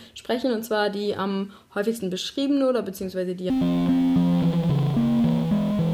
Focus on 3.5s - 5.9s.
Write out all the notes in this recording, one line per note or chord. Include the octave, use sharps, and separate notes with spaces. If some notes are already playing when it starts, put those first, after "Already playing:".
Already playing: C4
F3
C4
F3
E3
C#3
A#3
E3
G#3
E3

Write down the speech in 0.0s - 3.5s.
sprechen, und zwar die am häufigsten beschriebene oder beziehungsweise die